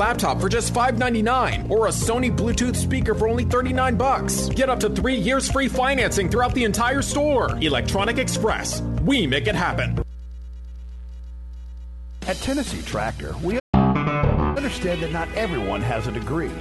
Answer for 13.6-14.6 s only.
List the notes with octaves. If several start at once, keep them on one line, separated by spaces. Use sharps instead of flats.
C2
D3
D3
D1
D2